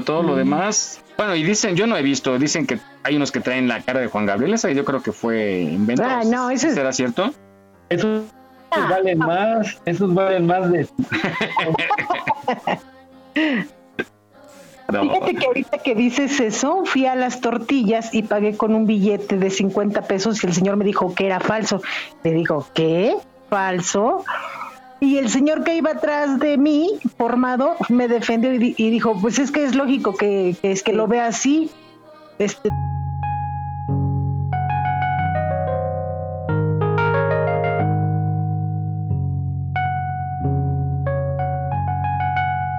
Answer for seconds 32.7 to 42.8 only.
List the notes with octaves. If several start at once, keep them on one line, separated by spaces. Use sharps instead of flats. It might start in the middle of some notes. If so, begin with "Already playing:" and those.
Already playing: F2 C#3 G#5
G#5
F#2 C#3
F#5
G#5
F#5
F#5
F#2 D#3 F#5
D#5
C#5
C5
G#2 D#3 A#4
G#4
A#4
C#5
D#5
F5
F5
G#2 D#3 F#5
F#2 C#3
F#5
F2 C#3
C#5
F#5
F#2 C#3 G#5
F#5
G#5
F#5
F#5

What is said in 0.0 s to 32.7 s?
todo lo demás, bueno, y dicen, yo no he visto, dicen que hay unos que traen la cara de Juan Gabriel, esa yo creo que fue invento. Ah, no, ese es- ¿Será cierto? Esos, esos valen más, esos valen más de... No. Fíjate que ahorita que dices eso, fui a las tortillas y pagué con un billete de 50 pesos y el señor me dijo que era falso. Le digo, ¿qué? ¿Falso? Y el señor que iba atrás de mí, formado, me defendió y, di- y dijo, pues es que es lógico que, que es que lo vea así, este